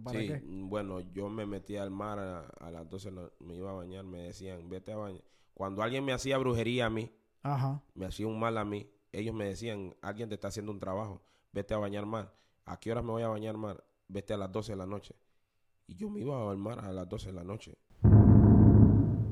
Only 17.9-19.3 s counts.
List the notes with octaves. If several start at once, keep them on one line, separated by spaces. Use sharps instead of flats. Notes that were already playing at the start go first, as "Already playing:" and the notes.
D#1 A1 G#2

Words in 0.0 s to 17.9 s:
¿Para sí, bueno, yo me metía al mar a, las 12, me iba a bañar, me decían, vete a bañar. Cuando alguien me hacía brujería a mí, Ajá. me hacía un mal a mí, ellos me decían, alguien te está haciendo un trabajo, vete a bañar mar. ¿A qué horas me voy a bañar mar? Vete a las 12 de la noche. Y yo me iba al mar a las 12 de la noche.